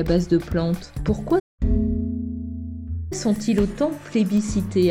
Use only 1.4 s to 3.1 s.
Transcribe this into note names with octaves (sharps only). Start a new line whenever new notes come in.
E2 A3